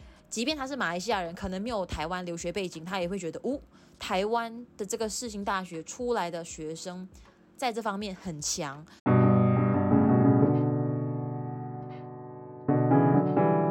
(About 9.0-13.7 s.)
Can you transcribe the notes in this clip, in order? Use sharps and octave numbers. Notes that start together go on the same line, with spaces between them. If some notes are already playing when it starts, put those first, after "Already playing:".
G2 B2
G2
G2
G2 B2
A2 C#3
G2 B2
A2 C#3
B2 D3
B2 D3
C#3 E3
D3 F#3
E3 G3